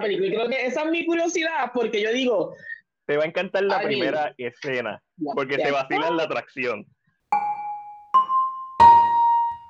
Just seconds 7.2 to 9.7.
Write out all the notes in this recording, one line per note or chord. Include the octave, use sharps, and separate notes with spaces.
G#5
C6
A#5